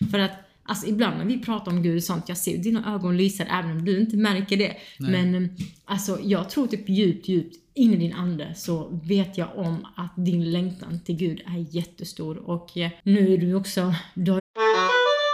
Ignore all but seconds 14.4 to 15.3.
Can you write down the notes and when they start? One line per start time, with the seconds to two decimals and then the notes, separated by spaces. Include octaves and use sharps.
14.58 A3
14.73 F#3
14.89 B4
15.06 D5
15.19 D5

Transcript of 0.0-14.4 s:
För att Alltså ibland när vi pratar om Gud och sånt, jag ser dina ögon lyser även om du inte märker det. Nej. Men alltså jag tror typ djupt, djupt in i din ande så vet jag om att din längtan till Gud är jättestor och eh, nu är du också, du har